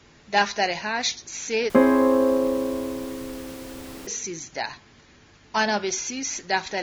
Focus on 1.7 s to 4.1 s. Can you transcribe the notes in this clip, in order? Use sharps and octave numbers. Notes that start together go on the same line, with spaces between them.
C4 E4 G#4 C5 C#5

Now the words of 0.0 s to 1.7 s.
دفتر هشت سه